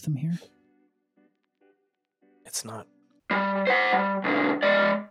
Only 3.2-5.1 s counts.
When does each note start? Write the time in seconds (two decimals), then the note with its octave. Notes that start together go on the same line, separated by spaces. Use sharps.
3.31 G3
3.67 C5 F#5
3.93 G3
4.24 B1 D3
4.63 G#3 D5